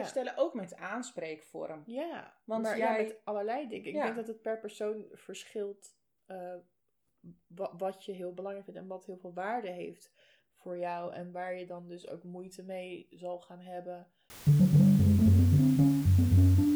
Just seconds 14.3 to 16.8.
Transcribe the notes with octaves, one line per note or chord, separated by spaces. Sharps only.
D3
F#3
D3
G3
F#2 G#3
A3
F#2
A#3
B3
D3
C4
D3 C#4
F#2
B3
F#2
C#4
D4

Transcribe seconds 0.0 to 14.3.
voorstellen, ook met aanspreekvorm. Ja, Want maar jij- ja, met allerlei dingen. Ik denk dat het per persoon verschilt eh, wat je heel belangrijk vindt en wat heel veel waarde heeft voor jou. En waar je dan dus ook moeite mee zal gaan hebben